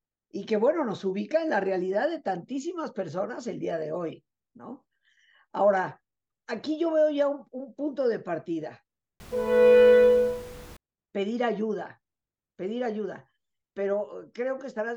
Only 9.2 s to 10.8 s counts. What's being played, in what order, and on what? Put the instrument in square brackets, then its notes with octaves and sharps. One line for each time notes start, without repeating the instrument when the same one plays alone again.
[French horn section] A3 B4